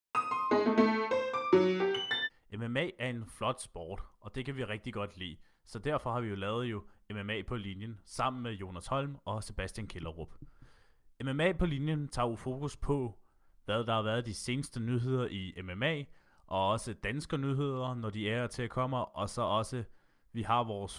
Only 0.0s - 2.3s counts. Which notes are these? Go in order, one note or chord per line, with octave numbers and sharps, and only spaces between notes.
D#6
C6
G#3
A3
A3
C5
D6
F#3
G4
F#7
A6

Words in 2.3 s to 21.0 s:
MMA er en flot sport, og det kan vi rigtig godt lide. Så derfor har vi jo lavet jo MMA på linjen, sammen med Jonas Holm og Sebastian Kellerup. MMA på linjen tager jo fokus på, hvad der har været de seneste nyheder i MMA, og også danske nyheder, når de er til at komme, og så også, vi har vores